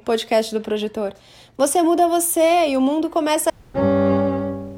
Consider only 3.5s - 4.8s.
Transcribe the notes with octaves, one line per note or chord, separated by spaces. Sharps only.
G2 C#4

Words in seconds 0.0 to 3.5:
podcast do projetor. Você muda você e o mundo começa